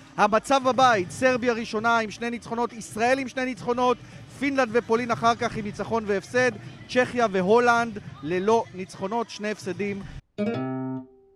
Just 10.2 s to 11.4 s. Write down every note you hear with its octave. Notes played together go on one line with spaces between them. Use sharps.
G#3
A#3
C3